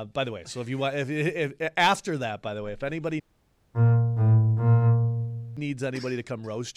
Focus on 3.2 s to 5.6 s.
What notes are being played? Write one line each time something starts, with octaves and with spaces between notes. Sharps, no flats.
A#2
A2
A#2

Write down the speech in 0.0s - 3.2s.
by the way, so if you want, if, if after that, by the way, if anybody